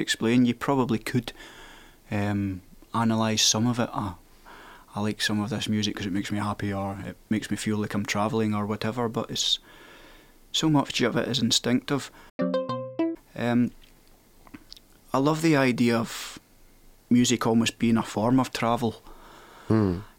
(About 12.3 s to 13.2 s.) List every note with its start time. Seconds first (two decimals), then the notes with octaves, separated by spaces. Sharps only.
12.39 F#3 C4 D5
12.54 C5
12.69 B2 C5
12.99 E4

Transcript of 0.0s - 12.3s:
explain. You probably could um, analyse some of it. Ah, I like some of this music because it makes me happy, or it makes me feel like I'm travelling, or whatever. But it's so much of it is instinctive.